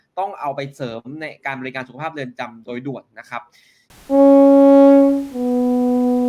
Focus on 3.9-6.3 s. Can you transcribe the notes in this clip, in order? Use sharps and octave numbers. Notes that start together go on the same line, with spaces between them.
C#4
B3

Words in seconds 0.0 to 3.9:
ต้องเอาไปเสริมในการบริการสุขภาพเรือนจำโดยด่วนนะครับ